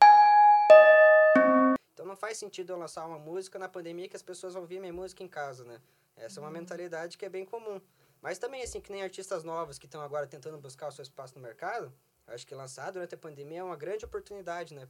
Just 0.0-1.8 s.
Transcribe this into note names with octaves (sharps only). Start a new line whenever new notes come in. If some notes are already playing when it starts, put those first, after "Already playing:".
G#5
D#5
C4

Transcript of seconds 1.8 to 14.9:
Então não faz sentido eu lançar uma música na pandemia que as pessoas vão ouvir minha música em casa, né? Essa é uma mentalidade que é bem comum. Mas também, assim, que nem artistas novos que estão agora tentando buscar o seu espaço no mercado, acho que lançar durante a pandemia é uma grande oportunidade, né?